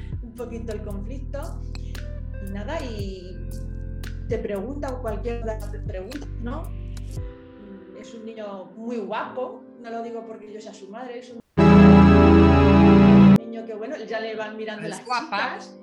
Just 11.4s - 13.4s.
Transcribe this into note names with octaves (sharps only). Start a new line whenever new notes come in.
E2 C#3 G3 E4 G#4 E6